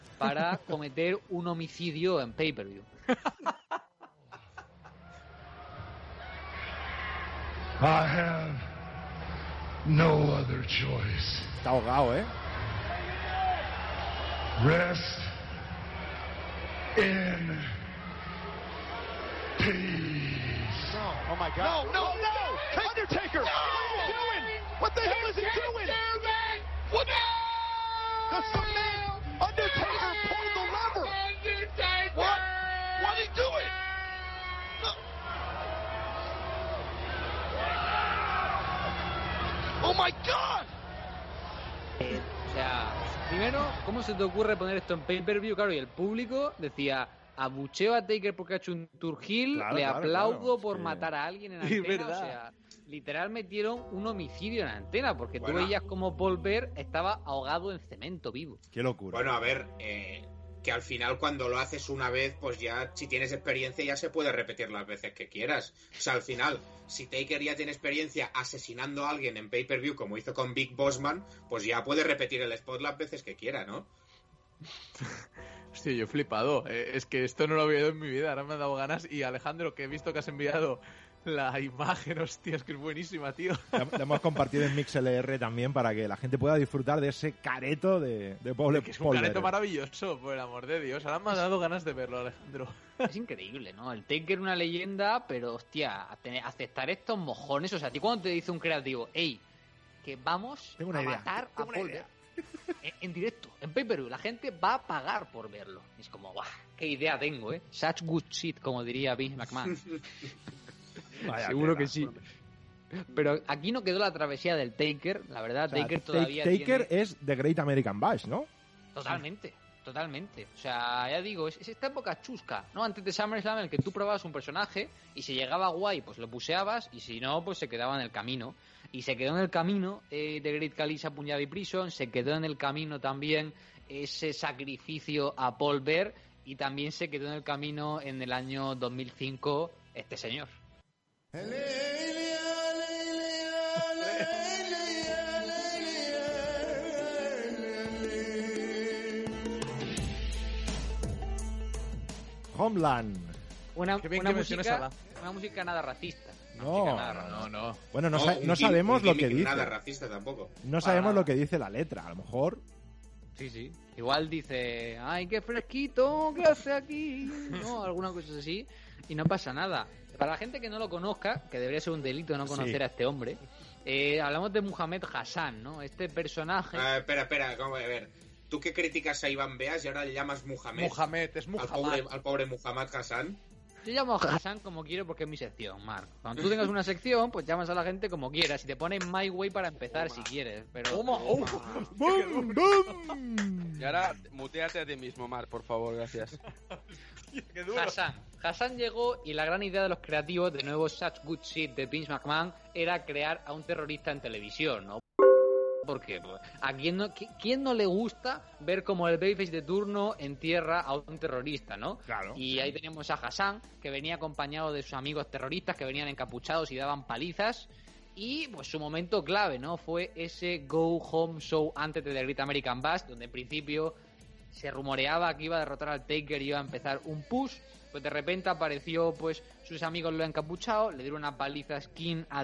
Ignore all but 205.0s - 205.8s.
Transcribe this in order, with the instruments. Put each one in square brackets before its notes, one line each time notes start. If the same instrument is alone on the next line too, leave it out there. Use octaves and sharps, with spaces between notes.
[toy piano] G4 C5